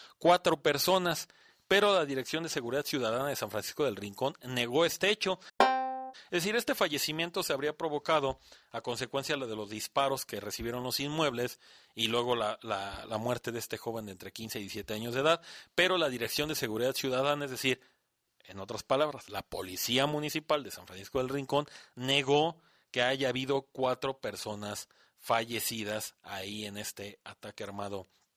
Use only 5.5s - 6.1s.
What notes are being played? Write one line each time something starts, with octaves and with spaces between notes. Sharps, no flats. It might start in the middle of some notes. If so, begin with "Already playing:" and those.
C4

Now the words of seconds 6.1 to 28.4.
Es decir, este fallecimiento se habría provocado a consecuencia de los disparos que recibieron los inmuebles y luego la, la, muerte de este joven de entre 15 y 17 años de edad, pero la Dirección de Seguridad Ciudadana, es decir, en otras palabras, la Policía Municipal de San Francisco del Rincón negó que haya habido cuatro personas fallecidas ahí en este ataque armado